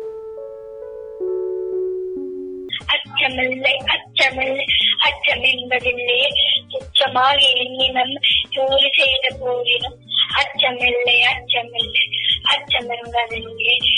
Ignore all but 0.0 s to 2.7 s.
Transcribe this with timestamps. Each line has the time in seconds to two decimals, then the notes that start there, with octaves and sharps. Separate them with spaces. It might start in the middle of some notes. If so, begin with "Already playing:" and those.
Already playing: A4
0.37 C#5
0.82 B4
1.20 F#4
1.27 A4
1.72 F#4
2.16 C#4